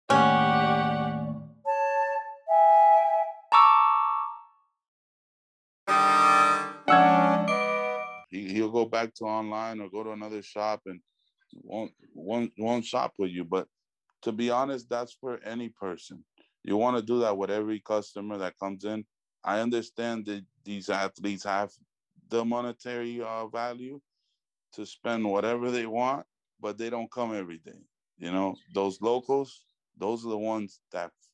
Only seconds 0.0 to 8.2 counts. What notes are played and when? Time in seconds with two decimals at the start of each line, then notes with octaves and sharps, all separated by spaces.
0.10 D#2 A2 C#4 G4 D5 F#5
1.64 C#5 A5
2.48 E5 G5 G#5
3.52 A5 A#5 C#6 D6 E6
5.88 D3 D#3 G3 D#6
6.88 F3 G#3 C#4 D4 D5 F#5 E6 G#6
7.48 B3 D#5 D6 D7